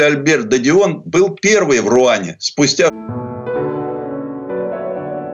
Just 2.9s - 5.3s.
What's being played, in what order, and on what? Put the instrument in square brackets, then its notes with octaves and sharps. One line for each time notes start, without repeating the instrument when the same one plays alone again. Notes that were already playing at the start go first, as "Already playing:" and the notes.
Already playing: [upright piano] A3 E4
B2
B4
D3 F#4 A4
C#4
F#3 B4 D5
C#5 E5
D3 D5 F#5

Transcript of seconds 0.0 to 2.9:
Альберт Дадион был первый в Руане спустя